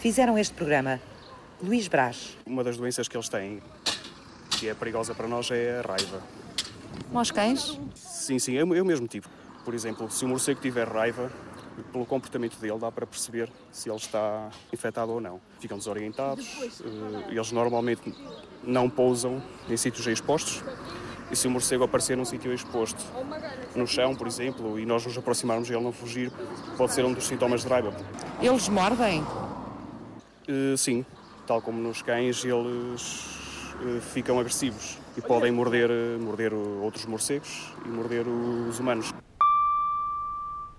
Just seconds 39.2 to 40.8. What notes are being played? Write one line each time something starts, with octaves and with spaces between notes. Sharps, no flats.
D6